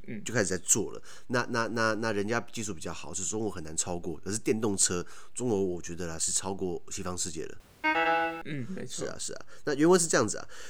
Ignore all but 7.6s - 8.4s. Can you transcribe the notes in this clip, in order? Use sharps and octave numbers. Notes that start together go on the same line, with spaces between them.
D#4
E3
E3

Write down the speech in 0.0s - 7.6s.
就开始在做了，那那那那人家技术比较好，是中国很难超过。可是电动车，中国我觉得啦是超过西方世界的。